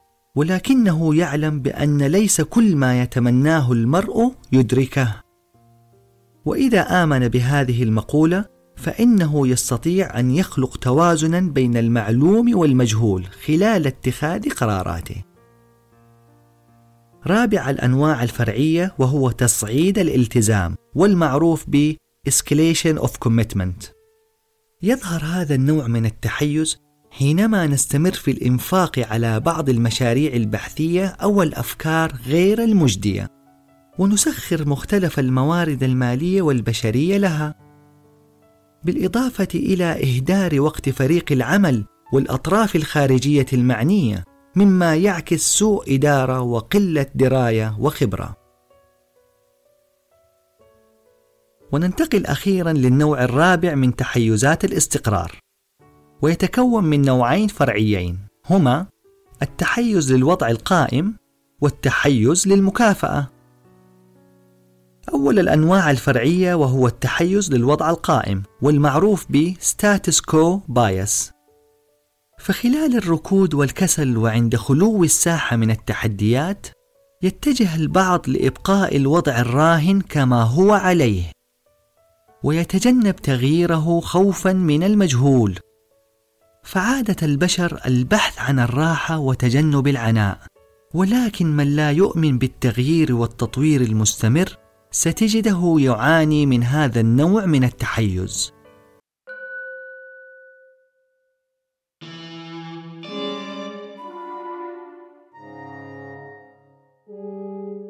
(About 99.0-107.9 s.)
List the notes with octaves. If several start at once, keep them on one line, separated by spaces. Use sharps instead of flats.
C5 F#6
E3
G3 G#3 C#4 D5
D4 F4 F#4 B5
G#2 C#3 A#5
G3 G#4